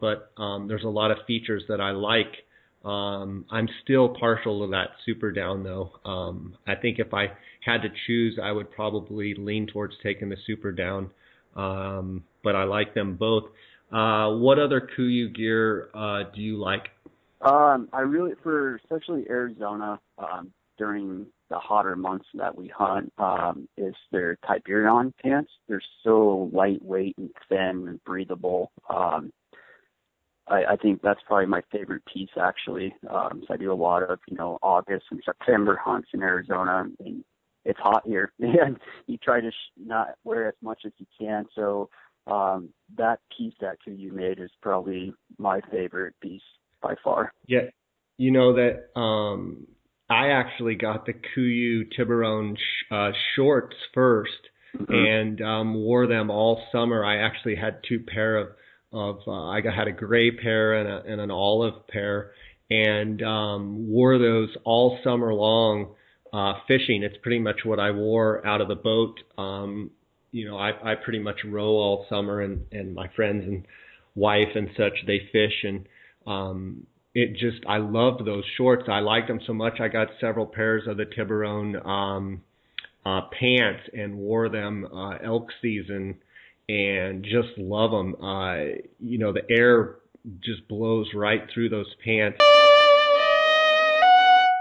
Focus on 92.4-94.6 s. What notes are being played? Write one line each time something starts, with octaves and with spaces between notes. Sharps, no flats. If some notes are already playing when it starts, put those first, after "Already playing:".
Already playing: D5
D#5
F#5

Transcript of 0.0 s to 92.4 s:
but um, there's a lot of features that I like. Um, I'm still partial to that super down though. Um, I think if I had to choose, I would probably lean towards taking the super down. Um, but I like them both. Uh, what other Kuiu gear uh, do you like? Um, I really, for especially Arizona, um, during the hotter months that we hunt, um, is their Tiburon pants. They're so lightweight and thin and breathable. Um, I, I think that's probably my favorite piece actually. Um, so I do a lot of, you know, August and September hunts in Arizona and it's hot here and you try to sh- not wear as much as you can. So, um, that piece that you made is probably my favorite piece by far. Yeah, you know that um, I actually got the Kuiu Tiburon sh- uh, shorts 1st Mhm. and um, wore them all summer. I actually had two pair of of uh, I got, had a gray pair and, a, and an olive pair, and um, wore those all summer long uh, fishing. It's pretty much what I wore out of the boat. Um, you know, I, I pretty much row all summer, and and my friends and wife and such they fish, and um, it just I loved those shorts. I liked them so much. I got several pairs of the Tiburon um, uh, pants and wore them uh, elk season, and just love them. Uh, you know, the air just blows right through those pants.